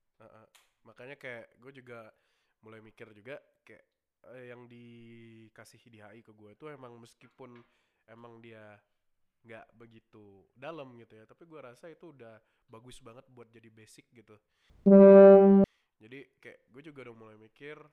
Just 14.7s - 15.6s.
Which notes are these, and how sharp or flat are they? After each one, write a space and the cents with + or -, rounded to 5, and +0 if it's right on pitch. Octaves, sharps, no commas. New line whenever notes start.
G3 +0